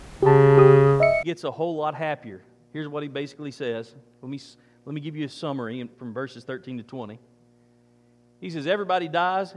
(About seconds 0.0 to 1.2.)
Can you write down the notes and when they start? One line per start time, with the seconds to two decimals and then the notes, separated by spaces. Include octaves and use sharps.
0.23 C#3 G4 A5
0.57 G4 D#6
1.00 D#5 E5 C#7